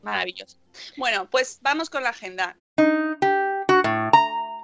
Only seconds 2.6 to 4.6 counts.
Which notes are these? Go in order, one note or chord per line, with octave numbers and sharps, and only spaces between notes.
D#4
G4
F#4
A2
A#5